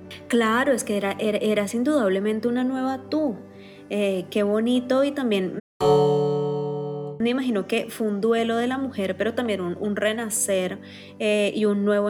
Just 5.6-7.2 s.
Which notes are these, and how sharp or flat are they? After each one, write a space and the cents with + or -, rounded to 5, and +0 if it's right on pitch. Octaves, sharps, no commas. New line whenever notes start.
D3 -15 F#3 -5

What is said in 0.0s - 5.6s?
Claro, es que era, eras indudablemente una nueva tú. Eh, qué bonito y también